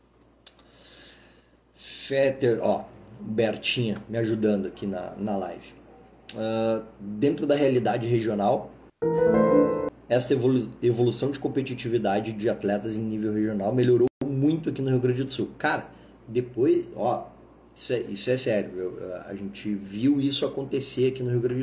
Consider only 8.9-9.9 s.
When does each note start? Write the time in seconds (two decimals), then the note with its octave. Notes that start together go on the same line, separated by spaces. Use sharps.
9.02 E3 A#4
9.18 B4
9.26 A3
9.34 C5
9.51 D4 B4